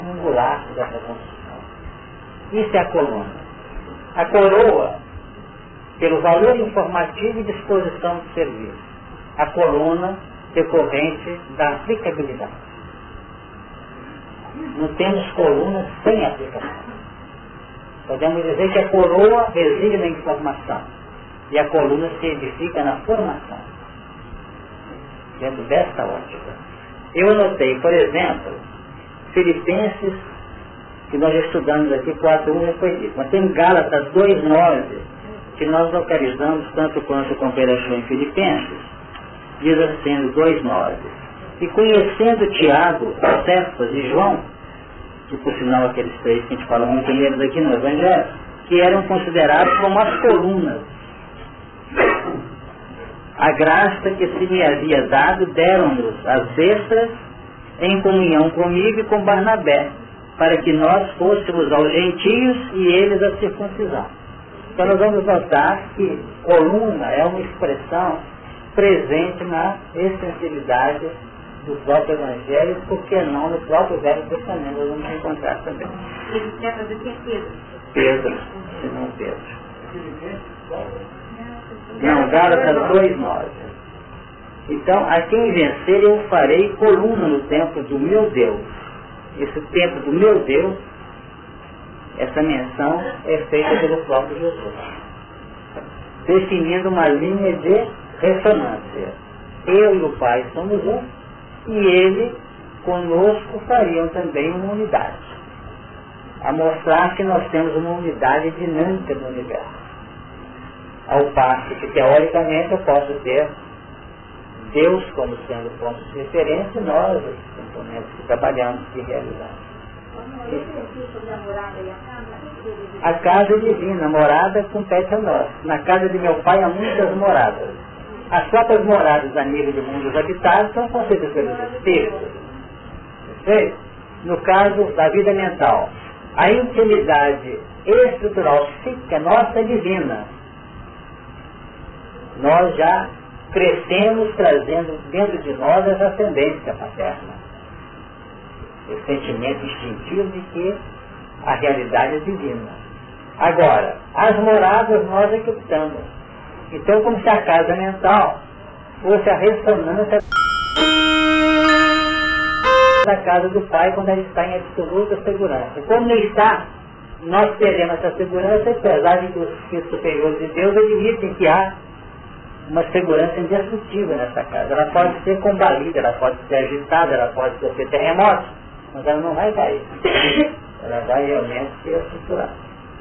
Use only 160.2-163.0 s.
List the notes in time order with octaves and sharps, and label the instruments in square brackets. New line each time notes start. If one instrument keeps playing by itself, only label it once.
[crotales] E6 F6
[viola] D#4 [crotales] G7
[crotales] D#6 A6
[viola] C5